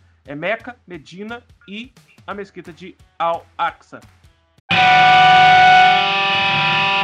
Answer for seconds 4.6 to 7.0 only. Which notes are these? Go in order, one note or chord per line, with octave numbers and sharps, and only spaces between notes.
F3 G3 F#5